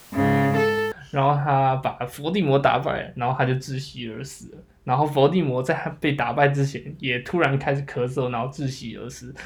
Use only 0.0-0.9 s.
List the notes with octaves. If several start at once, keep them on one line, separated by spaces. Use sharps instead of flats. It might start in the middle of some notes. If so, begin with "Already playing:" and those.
G#2 C#3
A4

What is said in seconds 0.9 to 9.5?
然后他把伏地魔打败，然后他就窒息而死了。然后伏地魔在他被打败之前，也突然开始咳嗽，然后窒息而死。